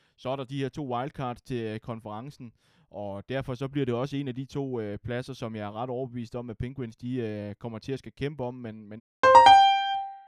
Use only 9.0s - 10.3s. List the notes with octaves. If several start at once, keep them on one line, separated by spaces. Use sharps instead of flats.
C5
A#5
G5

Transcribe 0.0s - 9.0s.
Så er der de her to wildcards til uh, konferencen, og derfor så bliver det også en af de to øh, pladser, som jeg er ret overbevist om, at Penguins de øh, kommer til at skal kæmpe om, men, men